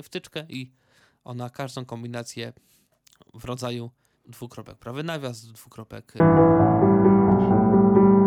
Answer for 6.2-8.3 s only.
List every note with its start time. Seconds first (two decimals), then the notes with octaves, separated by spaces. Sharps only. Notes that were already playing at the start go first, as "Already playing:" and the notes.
Already playing: A1 G2 E3
6.37 E3
6.59 A1
6.81 G3
7.05 G3
7.27 B1
7.50 A2
7.72 G3
7.95 G3